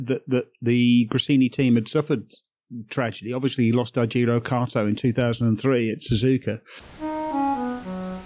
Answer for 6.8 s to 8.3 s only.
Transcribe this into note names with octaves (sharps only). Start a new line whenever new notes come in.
D#4
C#4
B3
F#3